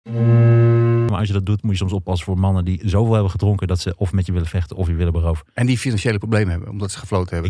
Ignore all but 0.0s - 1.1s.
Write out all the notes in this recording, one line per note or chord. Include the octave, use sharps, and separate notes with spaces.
A#2